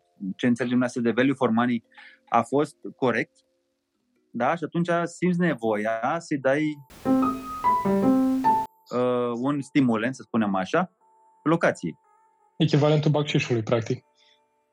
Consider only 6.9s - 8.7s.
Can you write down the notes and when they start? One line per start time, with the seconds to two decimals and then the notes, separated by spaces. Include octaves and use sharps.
7.05 C4
7.22 D#6
7.64 B5
7.85 G3
8.02 C4
8.44 A5